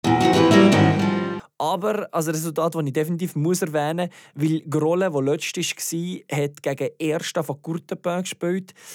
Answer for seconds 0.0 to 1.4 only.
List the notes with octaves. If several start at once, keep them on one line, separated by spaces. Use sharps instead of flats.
E2 A#2
C3 D#3 F#3 F#4
F2 E3 A3 G4 B4
F#3 G3 A#3 E4
G#2 B2 D#3 G#3 C#4
F3 G3